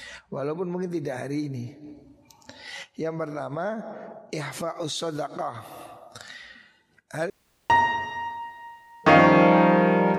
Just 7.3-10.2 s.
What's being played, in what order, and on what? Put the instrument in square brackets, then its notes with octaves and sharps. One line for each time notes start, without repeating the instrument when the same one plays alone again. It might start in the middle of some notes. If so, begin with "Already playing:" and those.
[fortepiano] A#5
[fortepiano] D#3 C#4 F5 [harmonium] F3 G3 A#4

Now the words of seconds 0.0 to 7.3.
Walaupun mungkin tidak hari ini. Yang pertama ihfa'us sadaqah. Hal